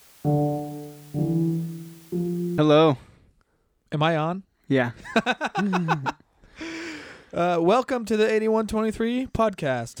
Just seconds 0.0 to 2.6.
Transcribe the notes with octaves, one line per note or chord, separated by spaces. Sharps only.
D3
D3
E3
F3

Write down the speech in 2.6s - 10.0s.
Hello. Am I on? Yeah. Uh, welcome to the 8123 podcast.